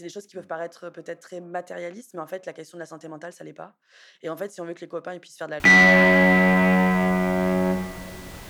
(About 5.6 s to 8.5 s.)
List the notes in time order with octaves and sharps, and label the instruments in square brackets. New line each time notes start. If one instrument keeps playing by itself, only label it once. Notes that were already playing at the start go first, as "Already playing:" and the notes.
[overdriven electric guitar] F#2 [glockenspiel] B6